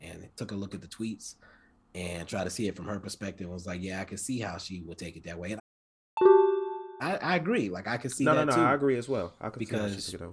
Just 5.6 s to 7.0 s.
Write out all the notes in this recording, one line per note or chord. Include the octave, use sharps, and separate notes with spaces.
F#4 G4 A5